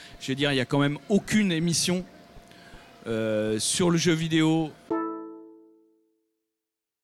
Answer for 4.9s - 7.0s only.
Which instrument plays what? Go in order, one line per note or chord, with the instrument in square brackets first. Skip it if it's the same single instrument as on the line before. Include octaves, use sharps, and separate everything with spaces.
[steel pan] E4 A4